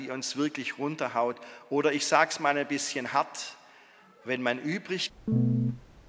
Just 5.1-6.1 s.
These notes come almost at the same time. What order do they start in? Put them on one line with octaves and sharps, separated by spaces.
A3 B2 B3